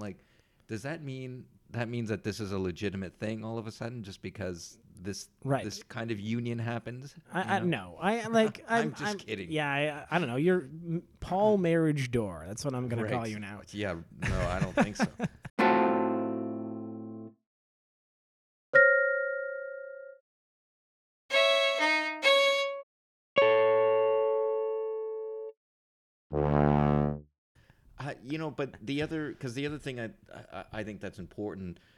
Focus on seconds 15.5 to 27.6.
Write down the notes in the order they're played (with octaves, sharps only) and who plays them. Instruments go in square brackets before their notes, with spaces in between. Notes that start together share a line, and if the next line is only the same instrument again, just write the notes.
[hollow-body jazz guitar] A2 A3 C4 F4 F#4 A5
[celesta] C5 C#5 F6 A#6
[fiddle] C#5 E5
D#4
C#5
[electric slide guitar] A4 C#5
[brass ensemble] D2